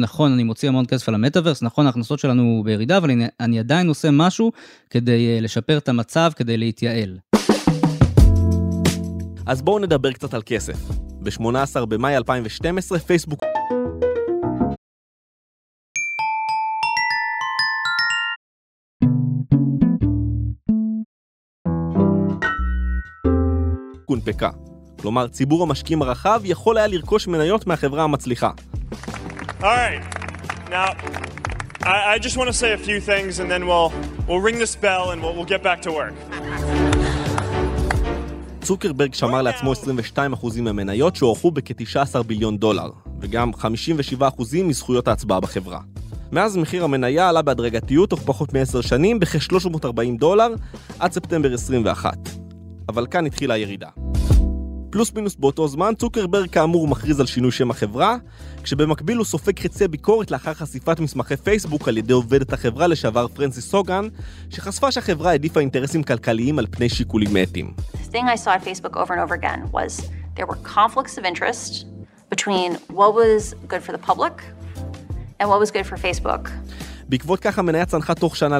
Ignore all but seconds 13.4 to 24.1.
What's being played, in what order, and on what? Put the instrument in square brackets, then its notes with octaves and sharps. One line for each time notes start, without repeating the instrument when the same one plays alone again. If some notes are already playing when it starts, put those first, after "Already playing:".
[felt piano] D#5
A5
B3
E2
B4
A#4
F4
B1
C#2
[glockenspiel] D7
A5
A5
A#5
B6
A6
C6
A6
F6
A#6
F7
[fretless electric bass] B2 D3 B3
C#3 A#3 C#4 D4
F3 A3 B3
C#2 A2 C#4 D4
A3
[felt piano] E2
G2 E3 G3
E6 F#6 A#6
[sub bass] B1
[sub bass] E2 [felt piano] C4 G4 A4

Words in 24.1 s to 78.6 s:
הונפקה. כלומר, ציבור המשקיעים הרחב יכול היה לרכוש מניות מהחברה המצליחה. צוקרברג שמר לעצמו 22% מהמניות שהוערכו בכ-19 ביליון דולר, וגם 57% מזכויות ההצבעה בחברה. מאז מחיר המניה עלה בהדרגתיות תוך פחות מ-10 שנים בכ-340 דולר עד ספטמבר 21. אבל כאן התחילה הירידה. פלוס מינוס באותו זמן, צוקרברג כאמור מכריז על שינוי שם החברה, כשבמקביל הוא סופג חצי ביקורת לאחר חשיפת מסמכי פייסבוק על ידי עובדת החברה לשעבר פרנסיס סוגן, שחשפה שהחברה העדיפה אינטרסים כלכליים על פני שיקולים אתיים. between what was good for the public and what was good for Facebook. בעקבות כך המניה צנחה תוך שנה